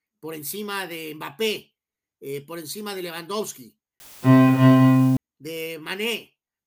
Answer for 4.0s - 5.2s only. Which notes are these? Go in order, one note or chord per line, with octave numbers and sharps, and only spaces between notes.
C3
C3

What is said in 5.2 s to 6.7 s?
de Mané,